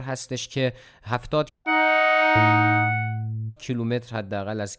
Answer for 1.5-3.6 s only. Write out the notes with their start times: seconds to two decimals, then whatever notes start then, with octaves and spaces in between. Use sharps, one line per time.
1.67 D#4 F#5
2.35 A2